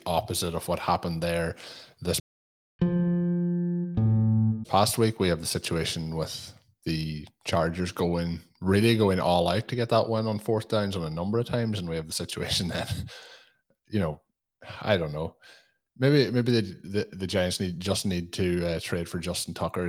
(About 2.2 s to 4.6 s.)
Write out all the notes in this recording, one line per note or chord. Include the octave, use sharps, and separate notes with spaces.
F3
A2